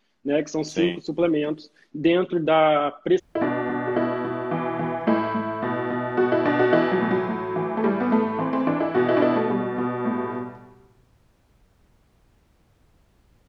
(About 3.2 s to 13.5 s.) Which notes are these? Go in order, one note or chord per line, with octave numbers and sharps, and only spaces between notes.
E4
B2 D4
B2
F#4
B2 E4
B2
E3
E3
A2 E4
A2
B2
B2
B2 F#4
E4
B2 D4
F#4
E3 E4
F#3
A2
F#3
A2
E3
A3
A2 G3
B3
A2 A3
E3 C4
C4
E3 D4
E4
B2 F#4
E4
D4
B2 E4
A3
B2 G3
B2
A2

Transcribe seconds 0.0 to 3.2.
né? Que são cinco Sim. suplementos dentro da